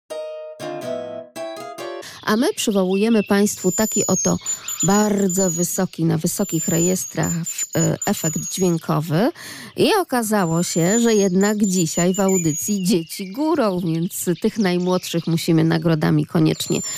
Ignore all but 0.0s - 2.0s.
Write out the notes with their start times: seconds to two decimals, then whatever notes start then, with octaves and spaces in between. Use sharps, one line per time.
0.10 A#4 D#5 A#5
0.60 D3 D#3 C4 F4
0.81 A2 F3 B3 E4 D#5 E5
1.36 E4 C#5 G5
1.56 G#4 F5
1.78 F4 G4 A4 C#5 D5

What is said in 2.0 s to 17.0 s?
A my przywołujemy Państwu taki oto bardzo wysoki, na wysokich rejestrach e, efekt dźwiękowy i okazało się, że jednak dzisiaj w audycji dzieci górą, więc tych najmłodszych musimy nagrodami koniecznie